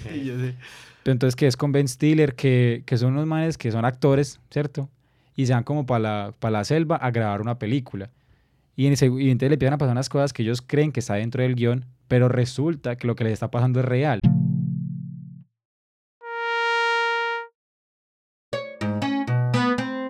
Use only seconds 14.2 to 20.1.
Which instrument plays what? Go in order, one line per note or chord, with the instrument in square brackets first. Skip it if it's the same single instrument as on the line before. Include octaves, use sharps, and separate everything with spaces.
[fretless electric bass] A#2 C#3 F3 A3
[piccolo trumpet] A#4
[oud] C#5
G#2
C#4
B2
B3
C4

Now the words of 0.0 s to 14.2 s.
Pero entonces que es con Ben Stiller, que, que son unos manes que son actores, ¿cierto? Y se van como para la, pa' la selva a grabar una película. Y, en ese- y entonces le empiezan a pasar unas cosas que ellos creen que está dentro del guion, pero resulta que lo que les está pasando es real.